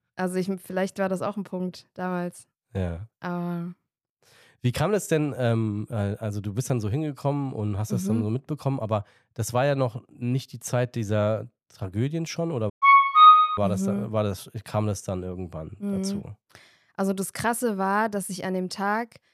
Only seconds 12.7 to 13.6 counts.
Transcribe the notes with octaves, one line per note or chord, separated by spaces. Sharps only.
C#6
D#6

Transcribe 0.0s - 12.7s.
Ja. Also ich, vielleicht war das auch ein Punkt damals. Aber Wie kam das denn, ähm, äh, also du bist dann so hingekommen und hast das Mhm. dann so mitbekommen, aber das war ja noch nicht die Zeit dieser Tragödien schon oder